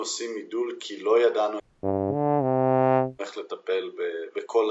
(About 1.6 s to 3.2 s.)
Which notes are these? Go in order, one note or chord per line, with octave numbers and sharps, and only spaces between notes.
G2
D3
C3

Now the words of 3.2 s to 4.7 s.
איך לטפל בכל